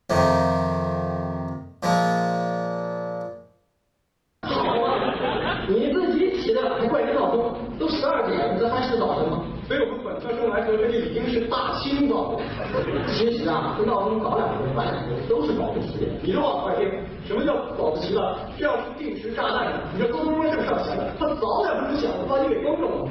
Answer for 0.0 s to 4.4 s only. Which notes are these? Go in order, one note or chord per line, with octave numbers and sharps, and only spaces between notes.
F2 C3 D#3
A#2 F3 G#3